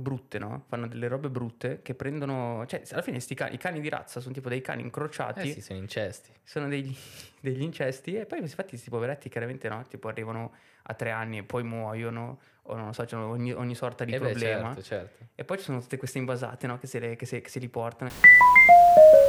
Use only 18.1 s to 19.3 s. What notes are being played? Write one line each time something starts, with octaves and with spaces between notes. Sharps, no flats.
B6
B5
C7
F5
D#5
C#5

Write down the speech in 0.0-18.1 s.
brutte, no? Fanno delle robe brutte che prendono... Cioè, alla fine sti cani, i cani di razza sono tipo dei cani incrociati. Eh sì, sono incesti. Sono degli, degli incesti e poi infatti questi poveretti chiaramente no, tipo arrivano a tre anni e poi muoiono o non lo so, c'hanno ogni, ogni sorta di Eh beh, problema. certo, certo. E poi ci sono tutte queste invasate no? che, se le- che se- che se li portano